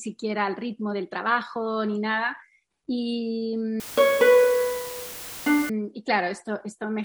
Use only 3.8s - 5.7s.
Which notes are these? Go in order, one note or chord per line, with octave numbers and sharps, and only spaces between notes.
C#5
B4
D4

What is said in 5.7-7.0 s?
y, claro, esto, esto me